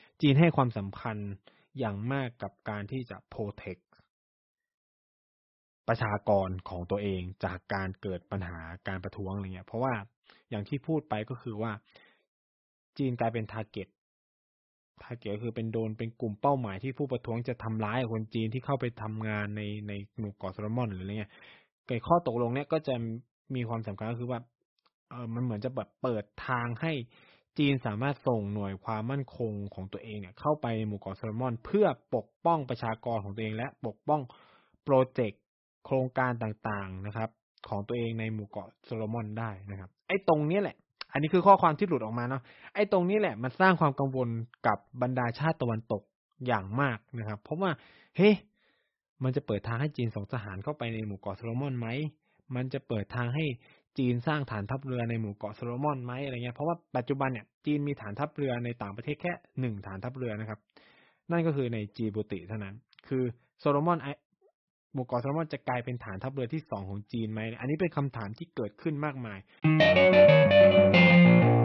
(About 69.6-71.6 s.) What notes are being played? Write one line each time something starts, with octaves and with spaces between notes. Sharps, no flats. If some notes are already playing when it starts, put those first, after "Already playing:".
D#3
F#2 D#5
F#3 C#5
F#2 D5
D#3 C#5
G2
D5
F#3
D5
G2
F3 C5
F3
A#2
A#2